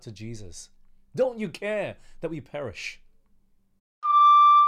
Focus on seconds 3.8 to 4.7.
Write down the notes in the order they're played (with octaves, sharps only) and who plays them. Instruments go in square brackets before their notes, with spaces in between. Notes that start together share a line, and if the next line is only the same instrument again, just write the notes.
[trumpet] D6